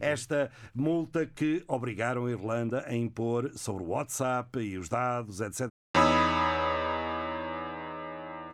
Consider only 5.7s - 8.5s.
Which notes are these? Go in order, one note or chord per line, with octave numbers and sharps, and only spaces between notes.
E2 D#4 C#5 B5 D#6 E6